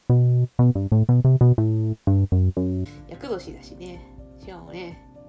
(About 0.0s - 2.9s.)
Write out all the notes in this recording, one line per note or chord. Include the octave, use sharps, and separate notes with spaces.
B2
B2
G2
A2
B2
C3
B2
A2
G2
F#2
F#2